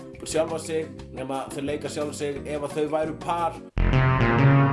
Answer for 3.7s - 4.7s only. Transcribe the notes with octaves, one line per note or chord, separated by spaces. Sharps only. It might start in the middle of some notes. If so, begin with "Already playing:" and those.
F1
C3
A#2
C#3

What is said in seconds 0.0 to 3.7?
sjálfa sig nema þau leika sjálfa sig ef að þau væru par